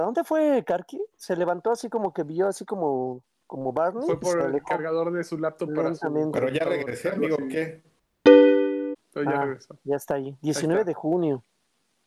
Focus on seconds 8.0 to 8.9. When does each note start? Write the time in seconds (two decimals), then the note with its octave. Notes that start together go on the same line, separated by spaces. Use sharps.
8.26 D4 G4 B4